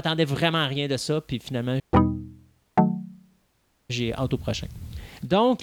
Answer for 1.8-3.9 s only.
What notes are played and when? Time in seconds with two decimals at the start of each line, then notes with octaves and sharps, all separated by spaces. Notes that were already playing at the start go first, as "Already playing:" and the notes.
1.93 E2 B2 G3 B3 D#4
2.77 D#3 F#3 A3